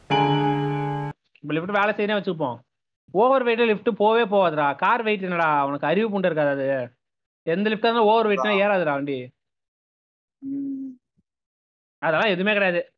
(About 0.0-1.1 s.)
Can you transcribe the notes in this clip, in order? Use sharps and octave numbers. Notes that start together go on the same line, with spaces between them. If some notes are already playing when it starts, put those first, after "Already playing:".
D3 G#3 G#5 A#5 D7 F#7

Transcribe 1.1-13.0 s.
இப்ப லிஃப்ட் வேலை செய்யணும் வச்சுப்போம். ஓவர் வெயிட்ல லிஃப்ட் போவே போகாதுடா. கார் வெயிட் என்னடா? உனக்கு அறிவு புண்டு இருக்காது அது. எந்த லிஃப்ட் இருந்தாலும் ஓவர் வெயிட்னா ஏறாதுடா வண்டி. அதெல்லாம் எதுவுமே கிடையாது.